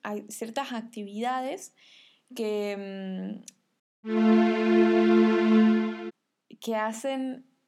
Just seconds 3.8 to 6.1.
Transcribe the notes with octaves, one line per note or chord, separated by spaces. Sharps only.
A3 F4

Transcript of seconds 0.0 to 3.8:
ciertas actividades que,